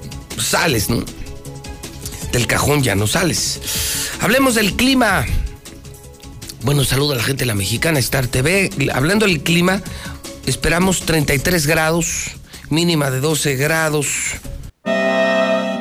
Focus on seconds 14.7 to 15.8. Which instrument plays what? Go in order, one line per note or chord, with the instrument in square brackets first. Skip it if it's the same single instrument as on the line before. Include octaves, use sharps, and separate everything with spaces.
[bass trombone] C3 [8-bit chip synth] G3 A#3 [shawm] D#5 [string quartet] E5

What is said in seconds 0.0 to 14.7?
sales, ¿no? Del cajón ya no sales. Hablemos del clima. Bueno, saludo a la gente de la mexicana Star TV. Hablando del clima, esperamos 33 grados mínima de 12 grados.